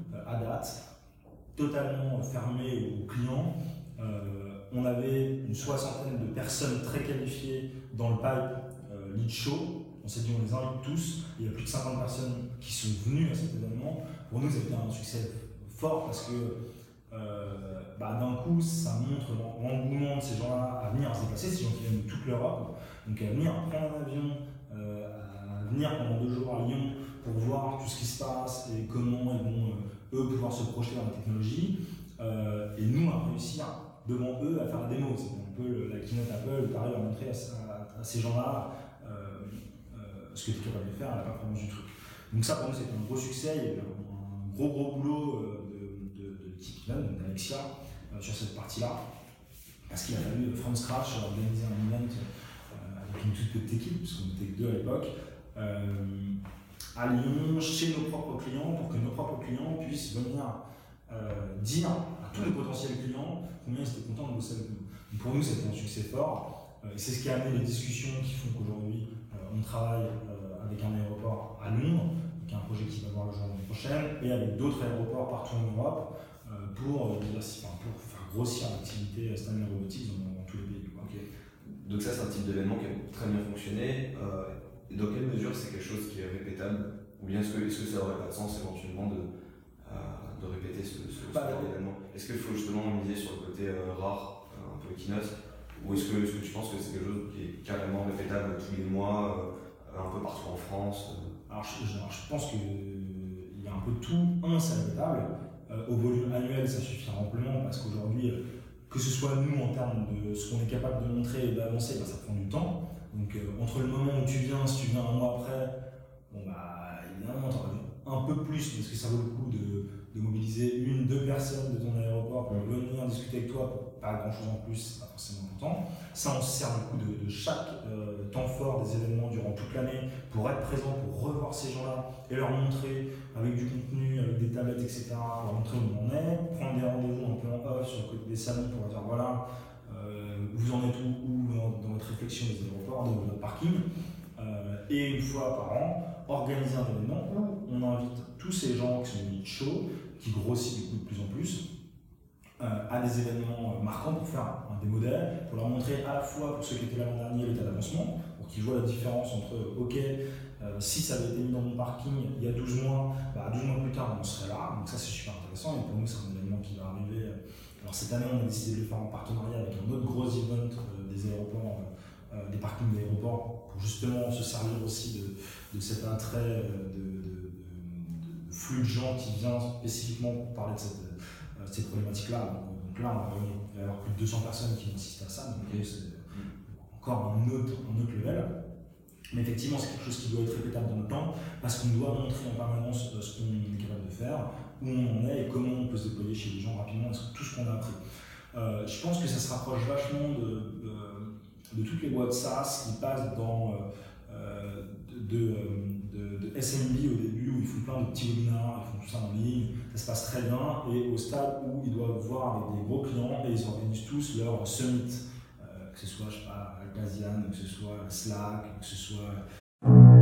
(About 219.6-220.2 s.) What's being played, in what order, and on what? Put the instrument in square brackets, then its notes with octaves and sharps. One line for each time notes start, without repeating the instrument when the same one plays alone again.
[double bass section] B1